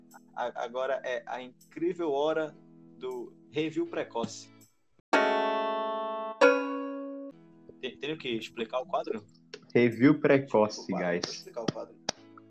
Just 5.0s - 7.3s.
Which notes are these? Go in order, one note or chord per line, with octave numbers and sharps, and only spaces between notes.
G#3 A3 C#4 F#4
C#4 B4 C#5